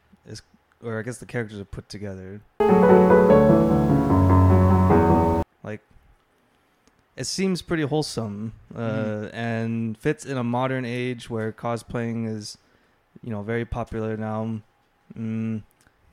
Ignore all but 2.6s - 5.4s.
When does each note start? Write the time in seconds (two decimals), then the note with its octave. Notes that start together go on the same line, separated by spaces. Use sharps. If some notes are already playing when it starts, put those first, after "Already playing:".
Already playing: A3 G#4
2.69 F#3 F#4 A4
2.82 B4
2.89 F#3 F#4 A4
3.09 A3 G#4 B4
3.29 D2 A4 C#5
3.49 E3
3.69 D2
3.89 C#3
4.10 F#2
4.29 F#2
4.50 F#3
4.70 F#3
4.90 E2 G#4
5.10 E2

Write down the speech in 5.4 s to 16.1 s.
Like, it seems pretty wholesome uh, Mhm. and fits in a modern age where cosplaying is, you know, very popular now. Mm,